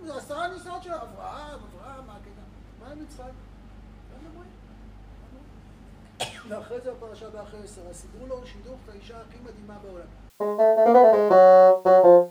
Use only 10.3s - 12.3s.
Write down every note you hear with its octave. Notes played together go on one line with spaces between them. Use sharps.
G#3
A3
A3
A#3
B3
A3
G#3
F#3
F#3
F3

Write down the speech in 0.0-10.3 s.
זה עשרה ניסיונות של אברהם, אברהם, מה הקטע? מה עם יצחק? ואחרי זה בפרשה באחרי עשרה, סידרו לו שידוך את האישה הכי מדהימה בעולם.